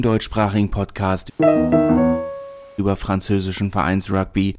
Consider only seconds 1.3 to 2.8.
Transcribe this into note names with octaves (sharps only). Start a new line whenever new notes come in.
D#3 E5
D#5
E2
D#3 E5
E2
C#5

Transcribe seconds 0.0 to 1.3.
deutschsprachigen Podcast